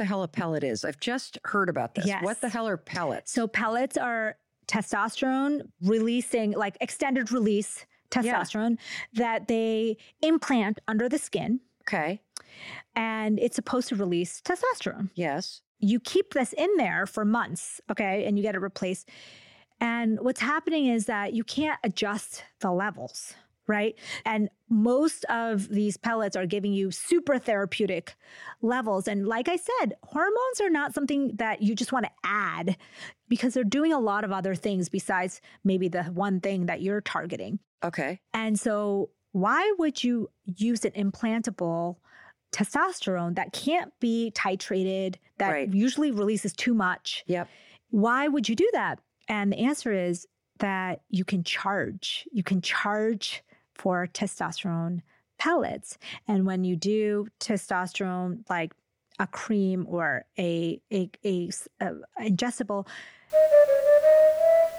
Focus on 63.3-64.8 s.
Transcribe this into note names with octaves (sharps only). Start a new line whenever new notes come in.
D#5
D5
C#5
D5
D#5
E5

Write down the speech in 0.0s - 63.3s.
hell a pellet is. I've just heard about this. Yes. What the hell are pellets? So pellets are testosterone releasing, like extended release testosterone that they implant under the skin, okay. and it's supposed to release testosterone. Yes. you keep this in there for months, okay, and you get it replaced. And what's happening is that you can't adjust the levels, right? And most of these pellets are giving you super therapeutic levels. And like I said, hormones are not something that you just want to add because they're doing a lot of other things besides maybe the one thing that you're targeting. Okay. And so, why would you use an implantable testosterone that can't be titrated, that Right. usually releases too much? Yep. Why would you do that? And the answer is that you can charge. You can charge for testosterone pellets. And when you do testosterone, like a cream or a a ingestible,